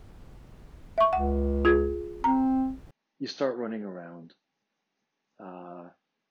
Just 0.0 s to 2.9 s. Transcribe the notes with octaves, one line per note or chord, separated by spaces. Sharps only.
E5 C#6
C#2 F#5
F4 G#4 G#6
C4 A#5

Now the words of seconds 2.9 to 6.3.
you start running around, uh,